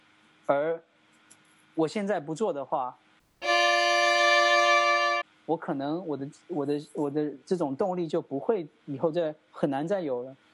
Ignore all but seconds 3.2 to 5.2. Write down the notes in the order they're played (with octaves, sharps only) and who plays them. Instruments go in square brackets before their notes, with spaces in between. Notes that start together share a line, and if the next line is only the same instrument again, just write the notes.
[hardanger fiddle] F4 D5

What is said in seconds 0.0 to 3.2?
而我现在不做的话，